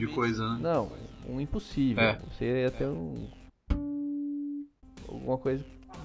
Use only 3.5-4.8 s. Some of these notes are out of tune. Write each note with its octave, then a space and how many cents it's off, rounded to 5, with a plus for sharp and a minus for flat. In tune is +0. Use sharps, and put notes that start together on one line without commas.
D4 -30